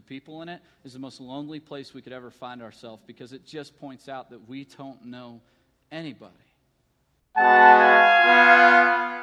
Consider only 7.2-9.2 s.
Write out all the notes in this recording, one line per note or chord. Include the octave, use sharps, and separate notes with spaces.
G#3 B3 F#4 F#5 A5
F5 G#5
B3 F4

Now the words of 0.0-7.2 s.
people in it is the most lonely place we could ever find ourselves because it just points out that we don't know anybody.